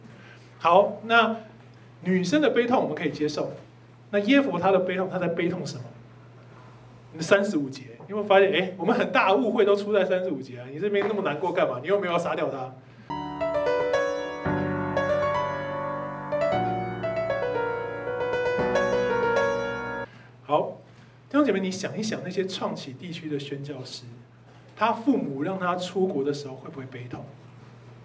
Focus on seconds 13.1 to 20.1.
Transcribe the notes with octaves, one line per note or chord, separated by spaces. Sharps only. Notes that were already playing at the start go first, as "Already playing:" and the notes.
Already playing: D2 D3 F#3 A#5 B5
E5
D5
B4
B4
C#5
G1 G2 F#3
C#5
D5
C#6
B5
D5
E5
A#1 A#2 F#3 F#5
E5
E5
C#5
B4
A#4
B4
B4
B4
B4
B1 B2 G3 B4
C#5
B4
A#4
A#4
C#5